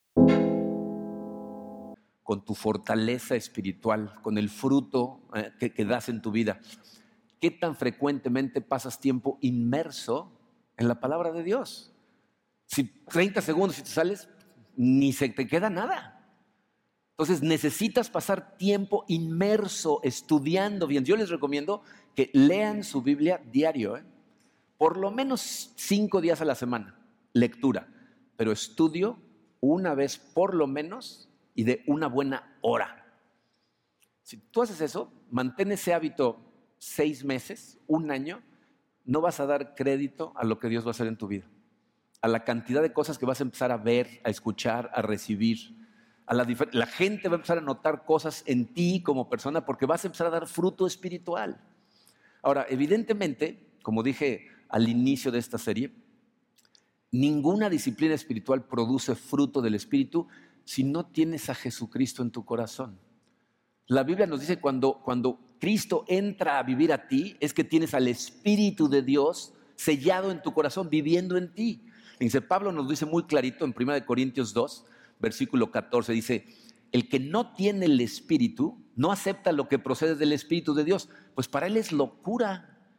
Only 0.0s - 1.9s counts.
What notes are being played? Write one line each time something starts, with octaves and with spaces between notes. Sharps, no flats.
E3 G#3 C4